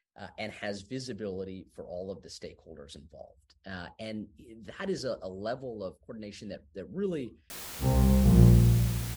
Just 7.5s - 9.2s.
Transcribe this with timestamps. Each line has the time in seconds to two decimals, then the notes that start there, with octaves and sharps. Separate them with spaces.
7.82 C2 C3
8.23 A#1 A#2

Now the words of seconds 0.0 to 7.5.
uh, and has visibility for all of the stakeholders involved. Uh, and that is a, a, level of coordination that that really